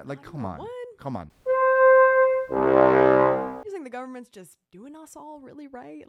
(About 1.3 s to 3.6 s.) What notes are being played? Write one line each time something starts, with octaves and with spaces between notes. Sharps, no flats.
C5
C2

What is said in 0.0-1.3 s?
Like, come on, one? come on.